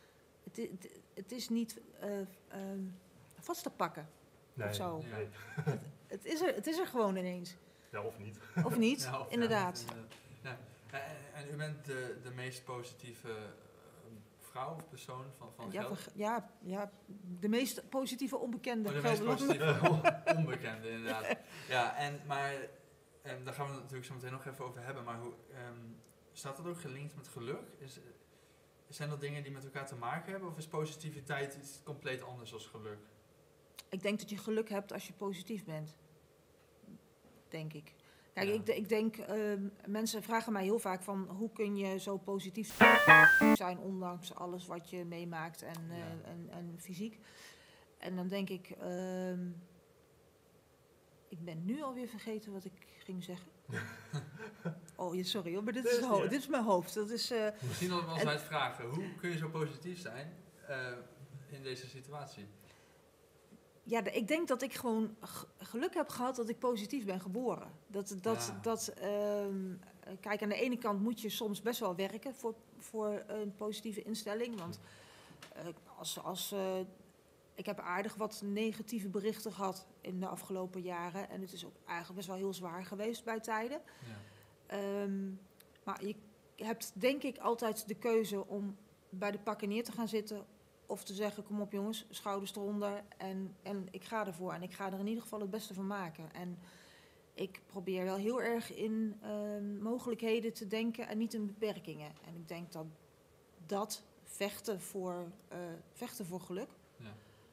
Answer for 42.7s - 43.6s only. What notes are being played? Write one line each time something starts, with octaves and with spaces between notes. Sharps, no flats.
A3 B3 A#4 C#5 D5
D5
D#3 B4 D#5 G#5 C#6
G6
A3 D4